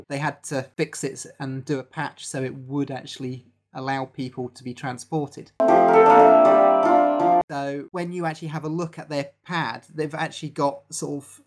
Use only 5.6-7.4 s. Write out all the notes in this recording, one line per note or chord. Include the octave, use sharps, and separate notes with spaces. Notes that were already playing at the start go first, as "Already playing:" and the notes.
Already playing: A3 C4
F3 G4
A#4
A4
A#3 D4
E5
G3 D5
D4 F4
F3